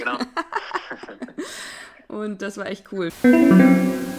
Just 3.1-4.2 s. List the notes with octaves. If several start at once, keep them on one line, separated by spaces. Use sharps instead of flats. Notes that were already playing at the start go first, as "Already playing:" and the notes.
B3
E4
C#4
F#3
C4